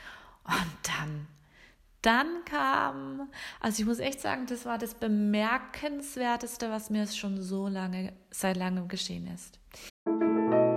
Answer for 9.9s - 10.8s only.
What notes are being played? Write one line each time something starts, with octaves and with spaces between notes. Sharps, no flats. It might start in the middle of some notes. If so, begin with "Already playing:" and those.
A3 E4
E4
A3
A4
B2 D#5